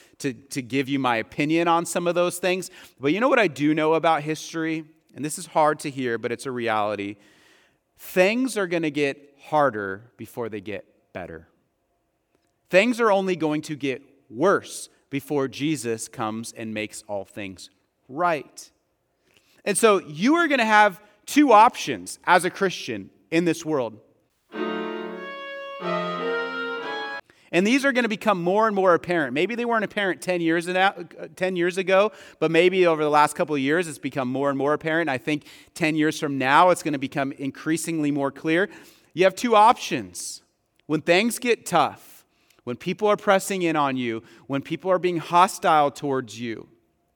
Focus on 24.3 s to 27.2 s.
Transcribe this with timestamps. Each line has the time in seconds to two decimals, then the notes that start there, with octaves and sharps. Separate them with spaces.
24.53 F#3 A3 D#4 F4
25.11 C#5
25.81 F3 G4 A4 D#5 E5
26.15 C4 A#4
26.81 D3 C#4 E4 G#5